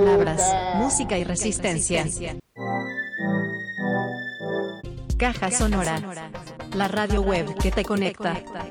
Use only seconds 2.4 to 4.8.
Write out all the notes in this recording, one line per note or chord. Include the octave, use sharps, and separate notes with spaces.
A#2 G3 C4 B6
A6
A2 E3 G3 A#6
A#6
E2 B2 G3 B3 A6
A6
A2 E3 G3 A6